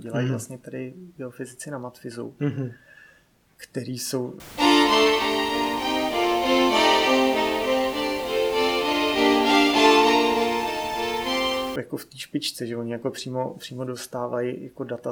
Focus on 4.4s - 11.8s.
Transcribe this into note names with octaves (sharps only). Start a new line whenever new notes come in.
D4 F4 A4 A#5
A3 D4 A4 C6
D4 G4 A#5
A#3 D4 F4
C4 D#4 G4 G5
A#3 F4 A4 D5
C4 F4 A4 C5
A3 D#4 G4 D5
C4 G4
A3 D#4 A4
C4 G4
A3 D4 G4 D5
C4 F4 A4 C5
C4 F4 A4 D5
D4 F4 A4 D#5
A#3 D4 G4
D4 G4 F5
A3 D4 F4 A4 A5
A#3 D4 F4 A#5
A#3 F4 A4 A5
A#3 D#4 A4
A#3 F4 A4
C4 G4 C6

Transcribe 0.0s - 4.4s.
dělají mm-hmm. vlastně tady geofyzici na Matfizu, mm-hmm. který jsou